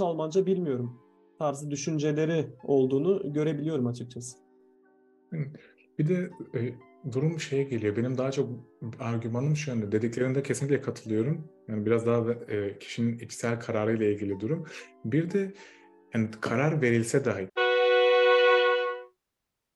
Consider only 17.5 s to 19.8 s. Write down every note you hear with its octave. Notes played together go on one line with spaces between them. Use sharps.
F#4 B4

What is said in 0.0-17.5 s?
Almanca bilmiyorum tarzı düşünceleri olduğunu görebiliyorum açıkçası. Bir de e, durum şeye geliyor. Benim daha çok argümanım şu yönde. Dediklerinde kesinlikle katılıyorum. Yani biraz daha e, kişinin içsel kararıyla ilgili durum. Bir de yani karar verilse dahi